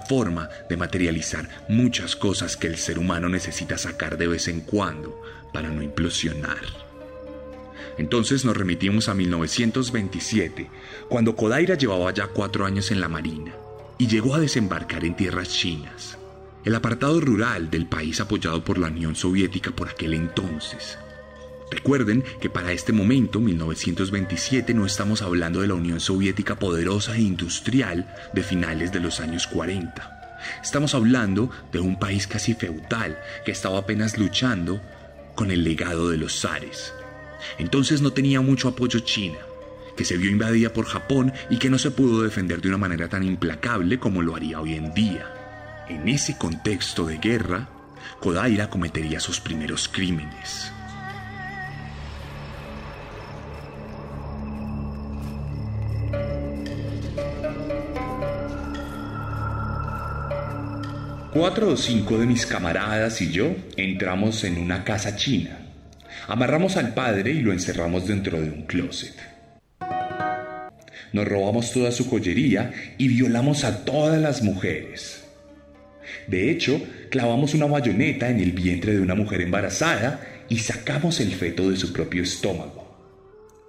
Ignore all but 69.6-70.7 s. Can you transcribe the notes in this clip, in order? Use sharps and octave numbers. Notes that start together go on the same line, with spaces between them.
F#4
D#5
F#5
F#4
D#4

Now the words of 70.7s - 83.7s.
Nos robamos toda su joyería y violamos a todas las mujeres. De hecho, clavamos una bayoneta en el vientre de una mujer embarazada y sacamos el feto de su propio estómago.